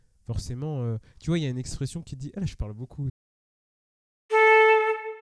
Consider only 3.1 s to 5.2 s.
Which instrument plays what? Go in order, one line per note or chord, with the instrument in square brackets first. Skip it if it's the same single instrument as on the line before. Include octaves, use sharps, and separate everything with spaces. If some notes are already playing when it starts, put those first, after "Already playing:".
[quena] A4